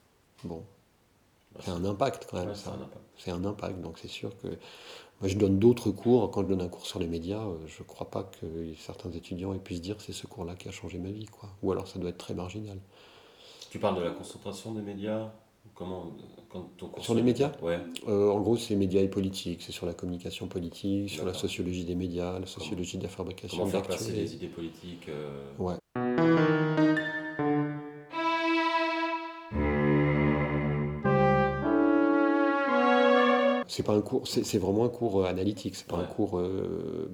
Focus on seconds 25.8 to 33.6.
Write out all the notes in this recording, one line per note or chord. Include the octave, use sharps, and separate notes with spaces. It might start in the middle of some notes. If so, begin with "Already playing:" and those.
B2
E3
D#3
D#4
A6
D3
E4
D2
C#2 G3 G4 C5
C#4 D4 E4 A4
B3 C#5 C6
D5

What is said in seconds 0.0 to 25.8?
Bon, c'est un impact quand même, Ouais, c'est ça. un impact. C'est un impact, donc c'est sûr que moi je donne d'autres cours. Quand je donne un cours sur les médias, euh, je crois pas que certains étudiants aient pu se dire c'est ce cours-là qui a changé ma vie, quoi. Ou alors ça doit être très marginal. Tu parles de la concentration des médias? Comment quand Sur les médias Ouais. Euh, en gros, c'est médias et politique, c'est sur la communication politique, sur la sociologie des médias, la sociologie de la fabrication Comment faire passer les idées politiques euh, Ouais,